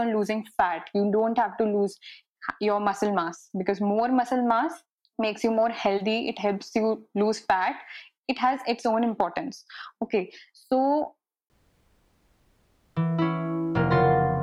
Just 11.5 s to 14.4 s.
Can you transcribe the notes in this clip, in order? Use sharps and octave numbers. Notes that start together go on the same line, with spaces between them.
E3
C#4 E4
F1 C3 A#3 A#4
C#3 B3 F4 C6 A6 A#6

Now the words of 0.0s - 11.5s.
on losing fat you don't have to lose your muscle mass because more muscle mass makes you more healthy it helps you lose fat it has its own importance. Okay so